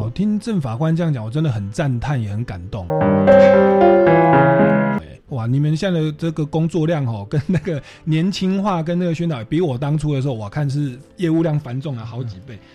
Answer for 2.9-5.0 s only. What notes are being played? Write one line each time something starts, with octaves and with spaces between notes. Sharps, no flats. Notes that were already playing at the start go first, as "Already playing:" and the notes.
Already playing: D#3 C#5
G2
C4 C#5
G3
F4
E3
C#3
G#3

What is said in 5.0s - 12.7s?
哎，哇，你们现在的这个工作量哦，跟那个年轻化跟那个宣导，比我当初的时候，我看是业务量繁重了好几倍。